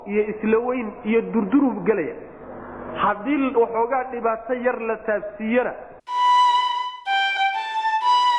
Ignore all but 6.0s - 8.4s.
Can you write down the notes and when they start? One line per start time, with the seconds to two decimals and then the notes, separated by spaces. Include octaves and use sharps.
6.12 B5
7.07 G5
7.55 A5
8.03 B5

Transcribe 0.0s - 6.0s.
iyo isla weyn iyo durdurub gelaya haddii waxoogaa dhibaato yar la taabsiiyana